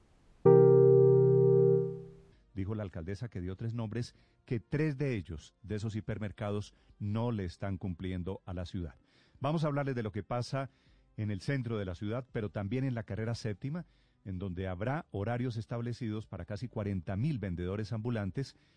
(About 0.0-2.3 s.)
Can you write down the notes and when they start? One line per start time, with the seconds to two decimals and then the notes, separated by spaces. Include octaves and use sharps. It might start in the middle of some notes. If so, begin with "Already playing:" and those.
0.45 C3 E3 G4 A#4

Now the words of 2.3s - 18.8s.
dijo la alcaldesa que dio tres nombres, que tres de ellos, de esos hipermercados, no le están cumpliendo a la ciudad. Vamos a hablarles de lo que pasa en el centro de la ciudad, pero también en la carrera séptima, en donde habrá horarios establecidos para casi 40 mil vendedores ambulantes